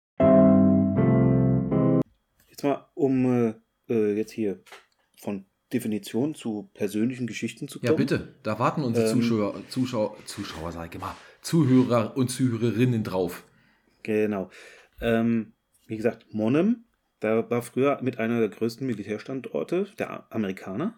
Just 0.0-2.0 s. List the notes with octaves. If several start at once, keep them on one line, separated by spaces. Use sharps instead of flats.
G2 D#3 G3 C4 E5
C2 C3 F3 A3
C3 E3 G#3 C4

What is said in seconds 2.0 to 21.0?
jetzt mal, um äh, äh, jetzt hier von Definition zu persönlichen Geschichten zu kommen. Ja, bitte. Da warten unsere Ähm, Zuschauer, Zuschauer, Zuschauer, sag ich mal, Zuhörer und Zuhörerinnen drauf. Genau. Ähm, wie gesagt, Monem, da war früher mit einer der größten Militärstandorte der Amerikaner.